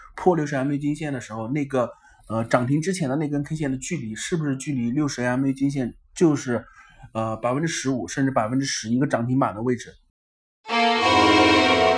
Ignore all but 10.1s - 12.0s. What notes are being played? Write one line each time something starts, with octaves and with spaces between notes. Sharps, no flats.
A#3 A4
F2 G#2 E4 F#4 A#4 C5
F2 B3 E5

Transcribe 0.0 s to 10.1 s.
破六十 MA 均线的时候，那个 呃涨停之前的那根 K 线的距离，是不是距离六十 MA 均线就是 呃百分之十五甚至百分之十一个涨停板的位置